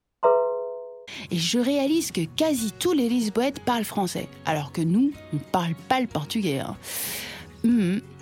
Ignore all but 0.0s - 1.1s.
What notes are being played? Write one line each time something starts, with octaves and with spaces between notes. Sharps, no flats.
G#4 B4 E5 A#5 C6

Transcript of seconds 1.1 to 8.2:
et je réalise que quasi tous les Lisboètes parlent français, alors que nous, on parle pas le portugais. Hein. Hum,